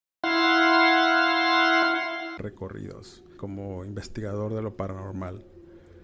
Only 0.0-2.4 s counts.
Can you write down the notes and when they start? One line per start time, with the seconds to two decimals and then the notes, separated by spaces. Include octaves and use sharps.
0.24 E4 F5 F#5 C6